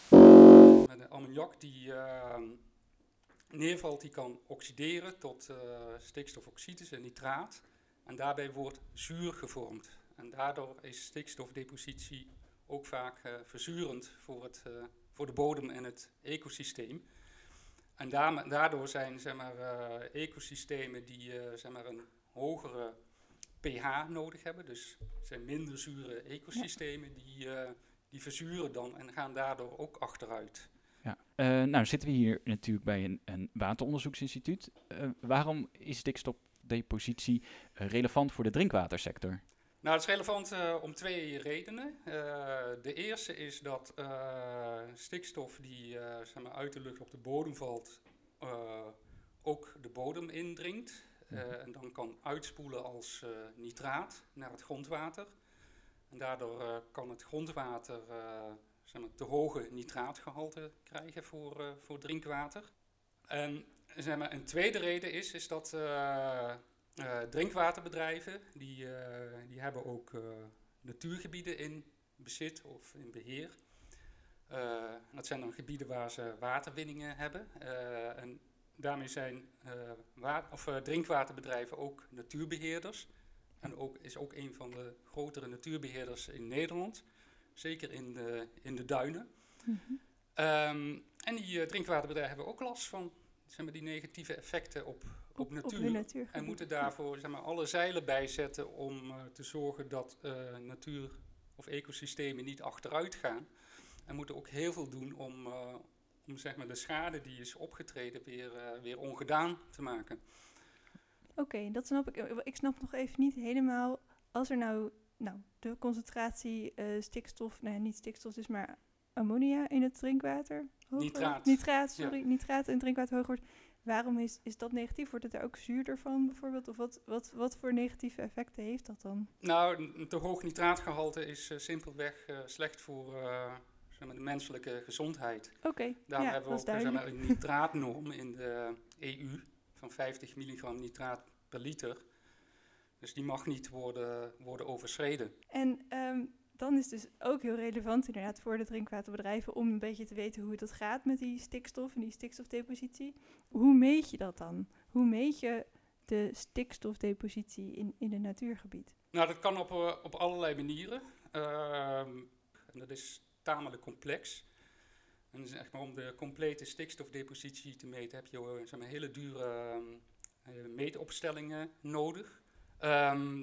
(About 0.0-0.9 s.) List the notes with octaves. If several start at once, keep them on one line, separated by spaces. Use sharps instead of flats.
F#1